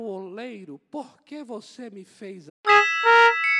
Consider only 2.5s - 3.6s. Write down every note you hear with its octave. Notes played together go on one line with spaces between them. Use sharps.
G#4 E6 G#6 B6 E7
A#4
C#7